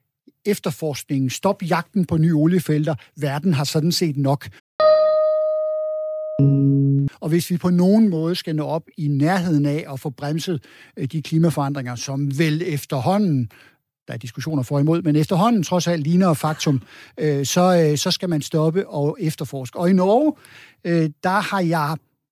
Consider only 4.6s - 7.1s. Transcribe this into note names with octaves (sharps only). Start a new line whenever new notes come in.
D#5
C#3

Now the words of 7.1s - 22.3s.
Og hvis vi på nogen måde skal nå op i nærheden af at få bremset øh, de klimaforandringer, som vel efterhånden der er diskussioner for imod, men efterhånden trods alt ligner faktum, øh, så, øh, så skal man stoppe og efterforske. Og i Norge, øh, der har jeg